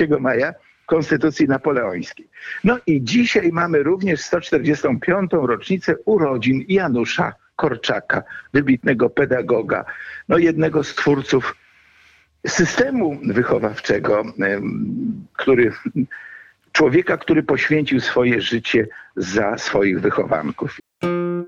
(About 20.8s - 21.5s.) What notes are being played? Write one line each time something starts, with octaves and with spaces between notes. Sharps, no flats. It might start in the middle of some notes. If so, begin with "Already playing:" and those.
F3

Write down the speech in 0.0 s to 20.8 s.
maja Konstytucji Napoleońskiej. No i dzisiaj mamy również 145. rocznicę urodzin Janusza Korczaka, wybitnego pedagoga, no jednego z twórców systemu wychowawczego, który człowieka, który poświęcił swoje życie za swoich wychowanków.